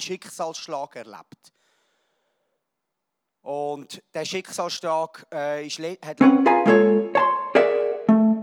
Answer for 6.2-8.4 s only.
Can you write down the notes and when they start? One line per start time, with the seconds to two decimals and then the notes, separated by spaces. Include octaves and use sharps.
6.21 C4 C#4 B4 F#5
6.46 F4 G#4 B4 F5 G#5 A#5
6.66 G#3 A#3 F4 A4 A#4 C#5
7.15 C#5 A5 C6
7.55 G#4 A#4 D5 E5 F#5
8.09 A3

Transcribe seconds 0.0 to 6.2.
Schicksalsschlag erlebt. Und der Schicksalsschlag äh, ist, hat